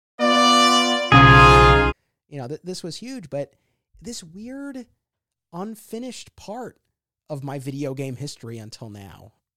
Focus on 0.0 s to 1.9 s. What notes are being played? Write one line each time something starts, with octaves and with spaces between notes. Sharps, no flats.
B3 F4 D5
B1 C#3 F3 D#4 F4 G#4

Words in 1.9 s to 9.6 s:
you know, th- this was huge. But this weird, unfinished part of my video game history until now,